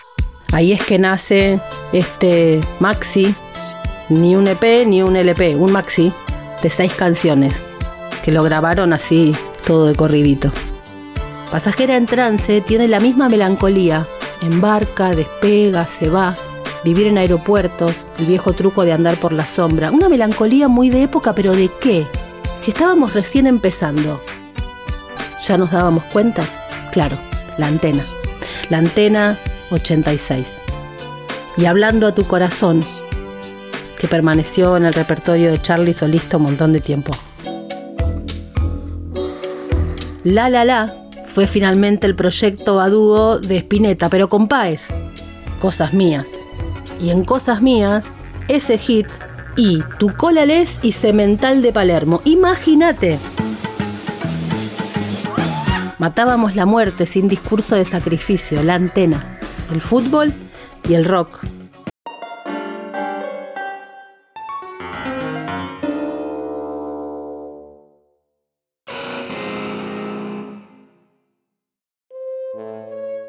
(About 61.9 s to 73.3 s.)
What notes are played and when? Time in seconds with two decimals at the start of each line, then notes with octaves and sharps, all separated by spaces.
62.06 A#5
62.22 F5
62.46 G3 A3 C#4 D4 F4
62.94 G3 G#3 D4 G4
63.21 C5 C#5
63.56 G4
64.36 A5
64.49 C#6
64.62 F#4
64.80 F2
64.93 A1
65.05 C4
65.21 D#3
65.36 F5
65.48 F#2
65.83 D2 D4 D#4 F4
68.88 B3 F#4 A#4 B4 C#5
69.30 F3 G#3 C4
72.11 C5
72.54 A2
72.88 C#5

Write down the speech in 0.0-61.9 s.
Ahí es que nace este maxi, ni un EP ni un LP, un maxi de seis canciones, que lo grabaron así todo de corridito. Pasajera en trance tiene la misma melancolía, embarca, despega, se va, vivir en aeropuertos, el viejo truco de andar por la sombra, una melancolía muy de época, pero ¿de qué? Si estábamos recién empezando, ¿ya nos dábamos cuenta? Claro, la antena. La antena 86. Y hablando a tu corazón, que permaneció en el repertorio de Charlie Solista un montón de tiempo. La La La fue finalmente el proyecto a dúo de Spinetta, pero con Paez. Cosas mías. Y en Cosas mías, ese hit y Tu cola les y Cemental de Palermo. Imagínate. Matábamos la muerte sin discurso de sacrificio, la antena, el fútbol y el rock.